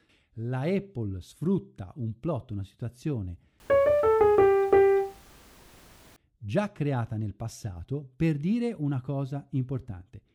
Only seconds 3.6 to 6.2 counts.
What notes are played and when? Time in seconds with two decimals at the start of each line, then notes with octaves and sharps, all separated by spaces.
3.70 C#5
3.86 D5
4.03 A4
4.21 G#4
4.38 G4
4.73 G4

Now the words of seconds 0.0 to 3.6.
la Apple sfrutta un plot, una situazione